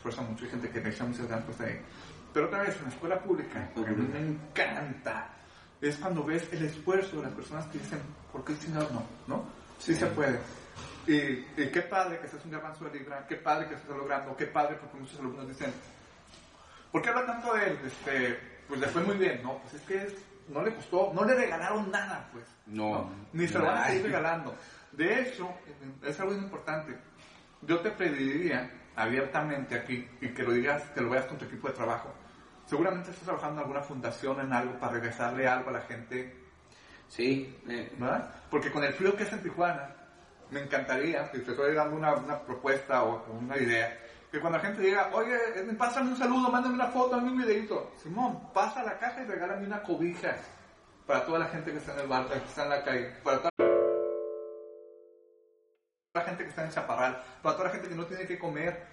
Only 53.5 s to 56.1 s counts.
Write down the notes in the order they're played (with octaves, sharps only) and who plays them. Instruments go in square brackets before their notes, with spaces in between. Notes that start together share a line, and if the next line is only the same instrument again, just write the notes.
[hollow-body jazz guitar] F4 A4 B4 C#5 D5 E5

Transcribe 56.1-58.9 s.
la gente que está en Chaparral, para toda la gente que no tiene que comer.